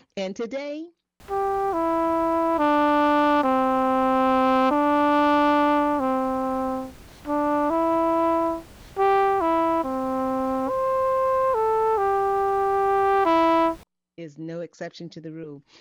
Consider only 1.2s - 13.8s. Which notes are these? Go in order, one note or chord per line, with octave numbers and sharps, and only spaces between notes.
G4
E4
D4
C4
D4
C4
D4
E4
G4
E4
C4
C5
A4
G4
E4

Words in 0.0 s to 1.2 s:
And today,